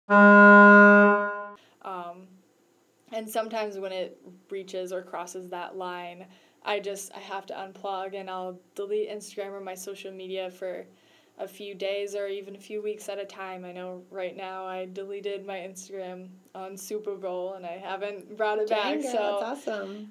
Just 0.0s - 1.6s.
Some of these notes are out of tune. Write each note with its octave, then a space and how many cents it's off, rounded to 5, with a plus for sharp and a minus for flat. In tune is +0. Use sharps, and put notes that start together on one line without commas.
G#3 -25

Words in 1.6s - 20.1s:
Um, and sometimes when it reaches or crosses that line, I just I have to unplug and I'll delete Instagram or my social media for a few days or even a few weeks at a time. I know right now I deleted my Instagram on Super Bowl and I haven't brought it back. Dang, girl, so that's awesome.